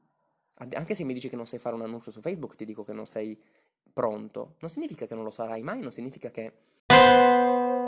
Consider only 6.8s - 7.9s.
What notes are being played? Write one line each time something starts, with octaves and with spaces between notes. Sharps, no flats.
B3 C5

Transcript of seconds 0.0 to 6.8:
Anche se mi dici che non sai fare un annuncio su Facebook, ti dico che non sei pronto. Non significa che non lo sarai mai, non significa che